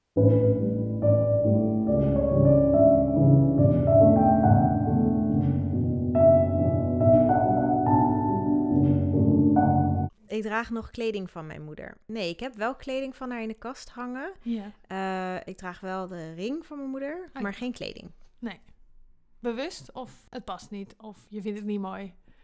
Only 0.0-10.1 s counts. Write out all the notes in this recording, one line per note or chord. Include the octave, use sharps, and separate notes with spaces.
A1 B4
A2 G3
A1 D5
A2 G3
C#2 D5
C#5
C#3 E3 G3 C#4
D5
C#2 E5
C#3 E3 G3 C#4
E1 D5
E5
E2 D3 A3
G5
E1 F#5
E2 D3 A3
F#1
E2 B2
F#1 E5
E2 B2
B1 E5
F#5
B2 G3 D4
F#5
B1 A5
B2 G3 D4
F#1
F#2 D3 A3 D4
F#1 F#5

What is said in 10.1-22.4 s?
Ik draag nog kleding van mijn moeder. Nee, ik heb wel kleding van haar in de kast hangen. Ja, Eh, ik draag wel de ring van mijn moeder, ja. maar geen kleding. nee. Bewust of het past niet of je vindt het niet mooi?